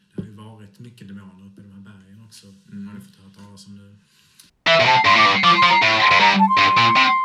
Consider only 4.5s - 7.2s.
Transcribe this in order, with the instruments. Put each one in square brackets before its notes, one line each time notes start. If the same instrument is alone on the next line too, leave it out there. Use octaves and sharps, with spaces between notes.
[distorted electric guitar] E3 [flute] E5
[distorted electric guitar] A#2
[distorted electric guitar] C3 [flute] A5
[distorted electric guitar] G2 [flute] C6
[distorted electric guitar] A2 [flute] D6
[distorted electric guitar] G2
[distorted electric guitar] F3 [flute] D6
[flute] C6
[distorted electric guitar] F3
[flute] A#5
[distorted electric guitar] A2
[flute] C6
[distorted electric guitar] F2
[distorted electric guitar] G2 [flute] A#5
[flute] A5
C6
[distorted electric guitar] G2
A#2
C3